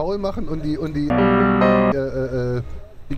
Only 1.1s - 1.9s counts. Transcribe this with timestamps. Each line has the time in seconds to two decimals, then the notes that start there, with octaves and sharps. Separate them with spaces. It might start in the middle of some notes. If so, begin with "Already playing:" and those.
Already playing: B1 B2 D5 F5
1.18 G3
1.40 G3
1.61 G3 C5 D#5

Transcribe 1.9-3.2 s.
äh, äh, äh, die